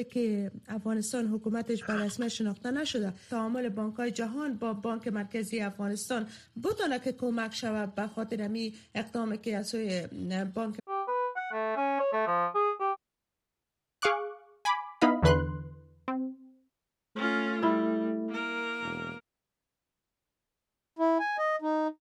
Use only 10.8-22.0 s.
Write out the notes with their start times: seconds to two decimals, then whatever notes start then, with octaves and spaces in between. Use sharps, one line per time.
10.88 G4
11.07 B4
11.36 F#5
11.52 A3
11.76 C#4
12.00 C#5
12.13 A3
12.27 F3
12.55 G#4
12.80 G4
14.02 G#4 F5 C#6 D6 F#6
14.65 G#5 B5 D6
15.02 B3 D#4 E4 D#5 F5 B5
15.23 E2 D3 E3 B4 C6 F#6
16.08 C4
17.16 A3 C#4 F4
17.63 G3 E4
18.29 A#3 A#4
18.82 E1
20.99 E4
21.19 G#5
21.38 D#5
21.62 D#4